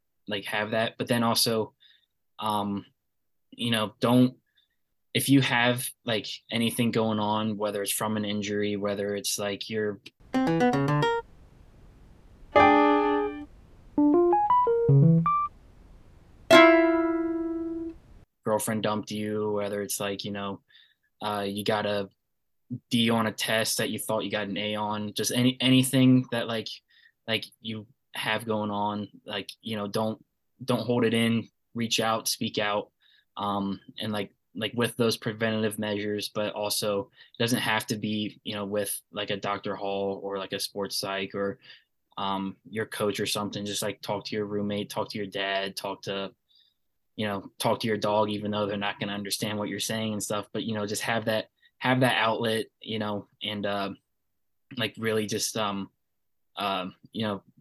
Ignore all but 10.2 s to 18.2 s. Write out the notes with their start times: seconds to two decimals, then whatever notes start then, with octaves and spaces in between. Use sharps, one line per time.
10.34 C4
10.47 E3
10.60 B3
10.73 C#3
10.88 D3
11.02 A#4
12.56 D4 G#4 D5 G5
13.98 D4
14.14 F4
14.33 G#5
14.50 B5
14.67 A#4
14.89 C#3
15.02 E3
15.26 D6
16.51 E4 F4 E5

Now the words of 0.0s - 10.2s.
like have that. But then also um, you know, don't if you have like anything going on, whether it's from an injury, whether it's like your